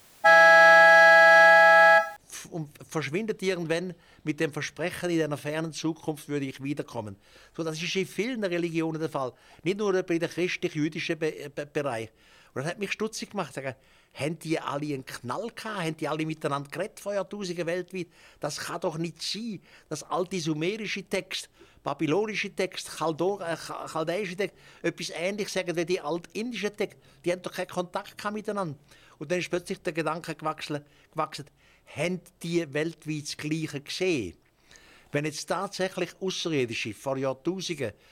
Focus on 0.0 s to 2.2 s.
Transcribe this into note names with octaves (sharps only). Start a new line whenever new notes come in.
E5 G#5